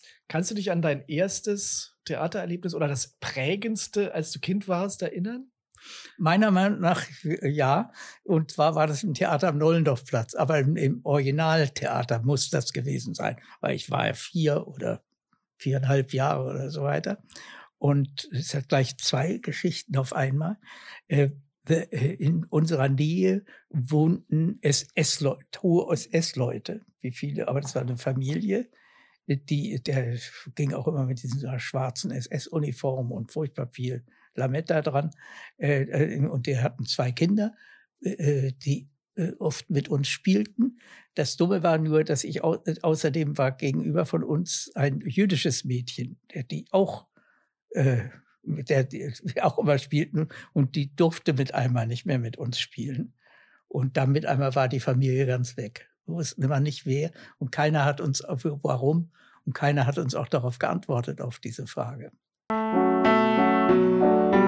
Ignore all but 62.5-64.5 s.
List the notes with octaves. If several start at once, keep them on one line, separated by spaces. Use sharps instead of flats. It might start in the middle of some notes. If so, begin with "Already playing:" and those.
Already playing: A3
F#3 C#4 F#4
B2 A3
F#3 C#4 F#4
B2 F#3
A3 D4 F#4
B2 G3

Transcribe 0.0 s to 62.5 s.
kannst du dich an dein erstes Theatererlebnis oder das prägendste, als du Kind warst, erinnern? Meiner Meinung nach ja. Und zwar war das im Theater am Nollendorfplatz. Aber im, Originaltheater muss das gewesen sein, weil ich war ja vier oder viereinhalb Jahre oder so weiter. Und es hat gleich zwei Geschichten auf einmal. Äh, äh, in unserer Nähe wohnten SS-Leute, hohe SS-Leute, wie viele, aber das war eine Familie, die, der ging auch immer mit diesen schwarzen SS-Uniformen und furchtbar viel Lametta dran. Äh, äh, und die hatten zwei Kinder, die oft mit uns spielten. Das Dumme war nur, dass ich au außerdem war gegenüber von uns ein jüdisches Mädchen, die auch äh, mit der die auch immer spielten und die durfte mit einmal nicht mehr mit uns spielen. Und dann mit einmal war die Familie ganz weg. Wussten immer nicht wer und keiner hat uns, warum und keiner hat uns auch darauf geantwortet auf diese Frage.